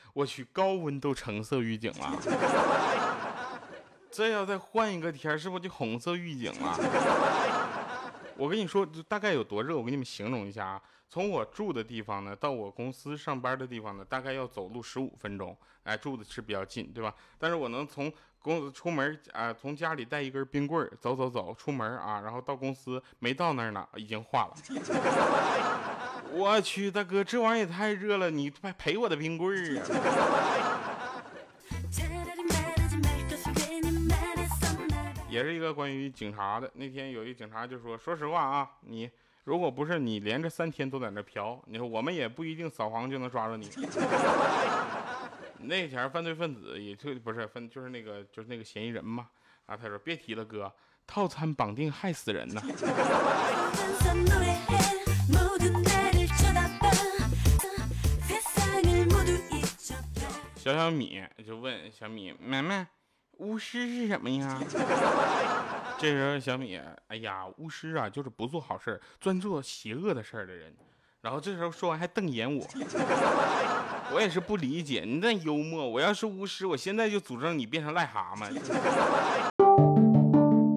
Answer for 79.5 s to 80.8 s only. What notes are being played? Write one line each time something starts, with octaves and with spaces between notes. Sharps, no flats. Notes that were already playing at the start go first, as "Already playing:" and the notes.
G4
D3
A3
D3
D4
A3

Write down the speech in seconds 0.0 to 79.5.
我去，高温都橙色预警了。这要再换一个天，是不是就红色预警了？我跟你说，大概有多热，我给你们形容一下啊。从我住的地方呢，到我公司上班的地方呢，大概要走路十五分钟。哎，住的是比较近，对吧？但是我能从公司出门啊，从家里带一根冰棍走走走出门啊，然后到公司没到那儿呢，已经化了。我去，大哥，这玩意也太热了，你还赔我的冰棍儿啊！也是一个关于警察的。那天有一警察就说：“说实话啊，你如果不是你连着三天都在那嫖，你说我们也不一定扫黄就能抓住你。那前犯罪分子也就不是分，就是那个就是那个嫌疑人嘛。啊，他说别提了，哥，套餐绑定害死人呢。”小小米就问小米：“妹妹，巫师是什么呀？”这时候小米，哎呀，巫师啊，就是不做好事专做邪恶的事儿的人。然后这时候说完还瞪眼我，我也是不理解你那幽默。我要是巫师，我现在就诅咒你变成癞蛤蟆。